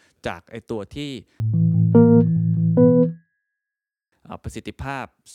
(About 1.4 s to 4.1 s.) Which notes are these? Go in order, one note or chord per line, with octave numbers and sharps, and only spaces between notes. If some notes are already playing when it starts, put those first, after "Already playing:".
Already playing: A2
E3
A2
E3 A#3 A#4
E3
A2
E3
B2 B3 B4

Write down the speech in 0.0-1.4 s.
จากไอตัวที่